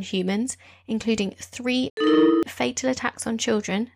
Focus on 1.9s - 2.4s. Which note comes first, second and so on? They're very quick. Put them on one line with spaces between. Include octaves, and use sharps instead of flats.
A4 D#4 A#4 E4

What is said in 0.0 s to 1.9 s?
humans, including three